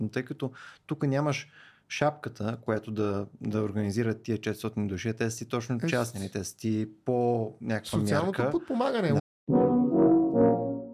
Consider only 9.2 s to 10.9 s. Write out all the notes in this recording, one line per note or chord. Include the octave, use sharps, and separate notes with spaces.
D#2 C#3 F#3 B3
D#2 C#3 F#3 A#3 E4
A#1 A#2 F#3 A#3 C#4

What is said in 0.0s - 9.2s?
Но тъй като тук нямаш шапката, която да, да организира тия 400 души, те си точно е, частни, те си ти по някаква Социалното мярка. подпомагане е да.